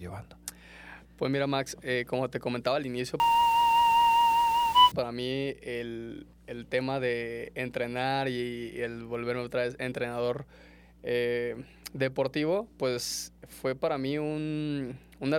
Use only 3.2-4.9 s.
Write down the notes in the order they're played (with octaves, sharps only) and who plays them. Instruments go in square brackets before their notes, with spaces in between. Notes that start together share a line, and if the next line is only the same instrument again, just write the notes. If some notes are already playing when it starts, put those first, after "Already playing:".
Already playing: [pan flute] A#5
B5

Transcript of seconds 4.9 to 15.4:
para mí el, el tema de entrenar y el volverme otra vez entrenador eh, deportivo, pues fue para mí un- una